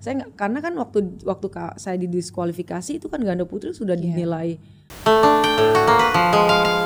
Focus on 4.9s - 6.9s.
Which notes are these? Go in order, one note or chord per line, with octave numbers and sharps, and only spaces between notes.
A3
D4
G5
A2
F#4
A#3
B4
F3
G#3
F5
F5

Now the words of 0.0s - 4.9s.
Saya nggak karena kan waktu waktu saya didiskualifikasi itu kan ganda putri sudah Iya. dinilai